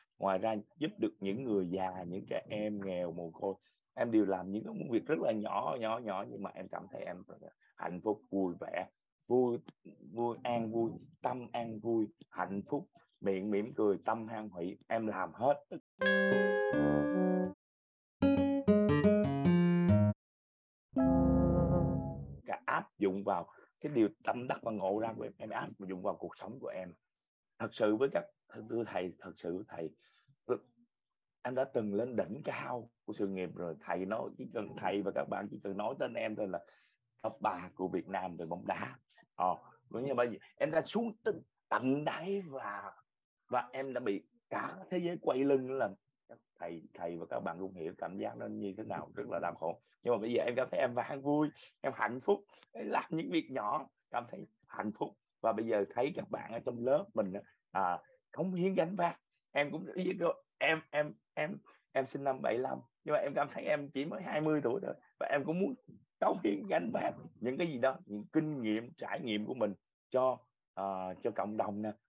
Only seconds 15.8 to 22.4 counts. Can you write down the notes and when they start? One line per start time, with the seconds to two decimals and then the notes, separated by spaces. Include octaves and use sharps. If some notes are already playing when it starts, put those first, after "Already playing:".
16.01 G3 C5 G#6
16.32 G#4
16.73 D2 D4
17.13 F#3
18.22 C#4
18.37 C#4
18.68 G#3
18.89 D3
19.04 G#3
19.24 C#3
19.45 F3
19.88 G#2
20.96 G1 C#2 F3 C4 E5 G#5